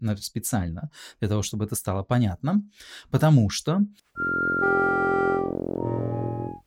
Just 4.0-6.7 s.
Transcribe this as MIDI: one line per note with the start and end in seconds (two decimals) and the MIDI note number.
4.17 6.53 29
4.17 5.35 89
4.62 5.53 67
5.78 6.46 46
5.78 5.97 82
6.09 6.57 80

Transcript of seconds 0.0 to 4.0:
специально, для того, чтобы это стало понятно, потому что